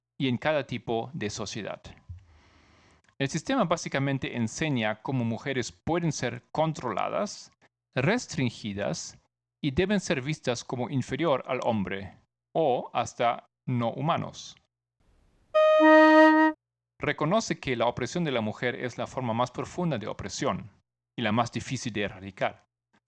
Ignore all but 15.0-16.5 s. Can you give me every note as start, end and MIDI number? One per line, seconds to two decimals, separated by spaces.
15.55 16.29 75
15.80 16.47 63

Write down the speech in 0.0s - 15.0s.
y en cada tipo de sociedad. El sistema básicamente enseña cómo mujeres pueden ser controladas, restringidas y deben ser vistas como inferior al hombre o hasta no humanos.